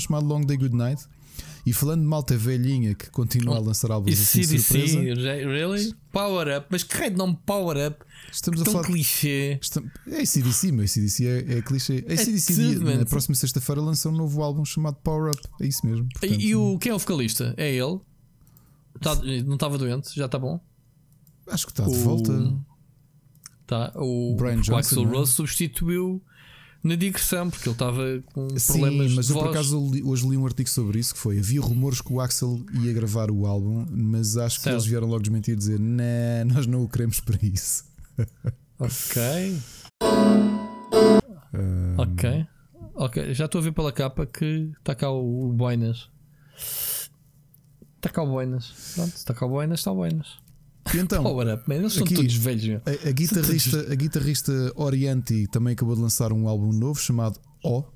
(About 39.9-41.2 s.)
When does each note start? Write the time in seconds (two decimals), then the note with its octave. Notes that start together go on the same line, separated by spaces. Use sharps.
40.01 C#2 B2 A3 C#4 E4 B4
40.92 C#2 B2 A3 C#4 E4 A4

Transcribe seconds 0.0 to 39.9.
chamado Long Day Good Night. E falando de malta velhinha que continua a lançar álbuns de surpresa. Really? Power Up, mas que raio de nome Power Up? Estamos Tão a falar. clichê. Estamos... É ACDC, mas ACDC é, é clichê. É ACDC, na próxima sexta-feira lança um novo álbum chamado Power Up. É isso mesmo. Portanto, e, o, quem é o vocalista? É ele? Tá, não estava doente? Já está bom? Acho que está o... de volta. Tá? O, Brian o Johnson, Axel é? Rose substituiu na digressão, porque ele estava com Sim, problemas mas eu por acaso hoje li um artigo sobre isso que foi havia rumores que o Axel ia gravar o álbum, mas acho certo. que eles vieram logo desmentir e dizer nah, nós não o queremos para isso. ok.